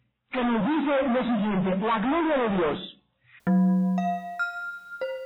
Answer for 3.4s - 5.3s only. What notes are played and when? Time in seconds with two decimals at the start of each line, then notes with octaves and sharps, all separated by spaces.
3.47 F#3
3.98 F5
4.39 F6
5.01 C5